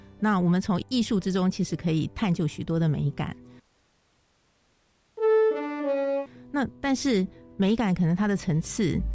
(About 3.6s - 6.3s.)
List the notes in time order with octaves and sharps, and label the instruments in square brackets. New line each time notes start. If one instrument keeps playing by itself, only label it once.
[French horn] A4
D4
C#4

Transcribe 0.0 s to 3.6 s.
那我们从艺术之中，其实可以探究许多的美感。